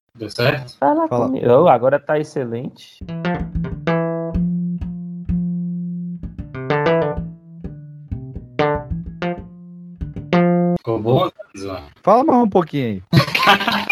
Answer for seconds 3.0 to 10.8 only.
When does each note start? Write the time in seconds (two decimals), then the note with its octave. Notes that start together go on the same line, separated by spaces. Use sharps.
3.01 F3
3.08 E3
3.25 F3
3.34 D3
3.39 E3
3.55 E3
3.64 C3
3.71 D3
3.87 E3
4.34 F3
4.81 F3
5.29 F3
6.23 E3
6.38 D3
6.54 C3
6.70 D3
6.86 E3
7.01 D3
7.17 E3
7.64 D3
8.12 C3
8.35 B2
8.59 D3
8.75 C3
8.91 E3
9.06 E3
9.22 F3
9.38 F3
10.01 D3
10.16 D3
10.33 F3